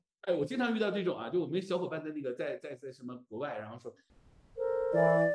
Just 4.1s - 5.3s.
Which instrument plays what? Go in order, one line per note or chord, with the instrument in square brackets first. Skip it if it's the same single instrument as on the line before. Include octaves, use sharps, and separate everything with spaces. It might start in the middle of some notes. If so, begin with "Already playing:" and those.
[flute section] A4 A#4 C5
[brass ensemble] E3 [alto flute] D5